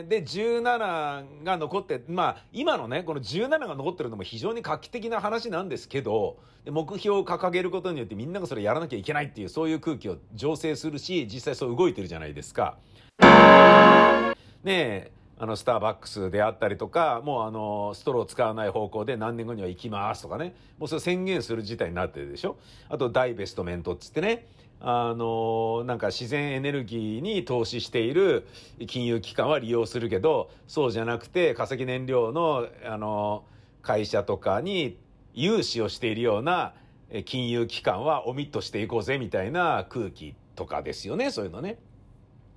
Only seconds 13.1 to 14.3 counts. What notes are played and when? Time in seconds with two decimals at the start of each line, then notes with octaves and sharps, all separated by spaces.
13.22 C#2 F#3 G#3 A#3 F4 C#5